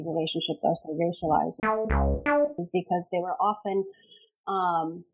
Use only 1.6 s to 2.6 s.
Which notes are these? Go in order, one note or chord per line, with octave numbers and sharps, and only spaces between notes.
A3
C#2
D4